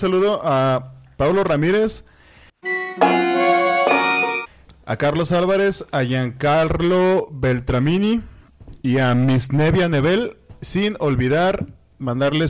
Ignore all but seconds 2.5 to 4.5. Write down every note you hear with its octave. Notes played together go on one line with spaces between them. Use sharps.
F#4 B6
F#3 C4 C#4 F4 E5 F#5 G#5
C#5 F5
C#4 F#4 A#4 D5 D6 D#6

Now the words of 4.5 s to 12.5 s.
a Carlos Álvarez, a Giancarlo Beltramini y a Miss Nevia Nebel, sin olvidar mandarle